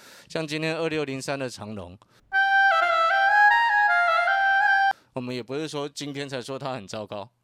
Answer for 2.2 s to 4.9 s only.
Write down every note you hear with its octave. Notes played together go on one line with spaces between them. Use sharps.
G5
E5
F5
E5
G5
G#5
A#5
G#5
F5
E5
F5
G5
G#5
G5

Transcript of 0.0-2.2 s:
像今天二六零三的长龙，